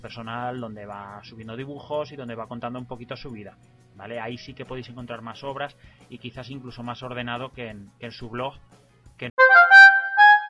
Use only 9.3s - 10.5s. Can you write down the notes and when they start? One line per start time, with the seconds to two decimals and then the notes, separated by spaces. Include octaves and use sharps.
9.39 C5
9.50 G5
9.55 F5
9.71 G5
10.18 G#5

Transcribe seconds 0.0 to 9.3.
personal donde va subiendo dibujos y donde va contando un poquito su vida. ¿Vale? Ahí sí que podéis encontrar más obras y quizás incluso más ordenado que en, que en su blog, que